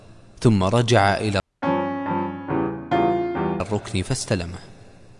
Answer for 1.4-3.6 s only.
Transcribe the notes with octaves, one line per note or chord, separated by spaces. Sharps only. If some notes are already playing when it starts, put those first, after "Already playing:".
G2 F3 C#4
G2 F3
E2 C#3 E3 G3
E2 C#3 E3 G3 F4
E2 E3 G3